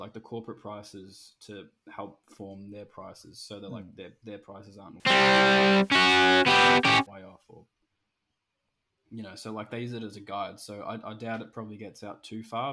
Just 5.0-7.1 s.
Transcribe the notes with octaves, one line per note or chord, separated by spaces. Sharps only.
G3 C4
C#4 F#4
B3 G4
C#4 G4